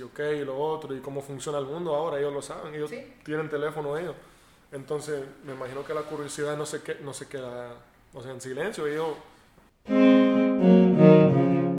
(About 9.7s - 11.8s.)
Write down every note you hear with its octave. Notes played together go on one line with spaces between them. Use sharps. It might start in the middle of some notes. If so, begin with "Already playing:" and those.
G#3 C4
F#3 A#3
D#3 F#3
C#3 F3